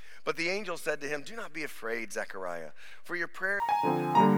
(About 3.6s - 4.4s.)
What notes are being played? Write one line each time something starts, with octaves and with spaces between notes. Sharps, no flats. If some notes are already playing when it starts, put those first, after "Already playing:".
Already playing: A#5
G#5
D3 F3 C4
D3 G3 A#3 A#5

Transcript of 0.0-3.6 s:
But the angel said to him, Do not be afraid, Zechariah, for your prayer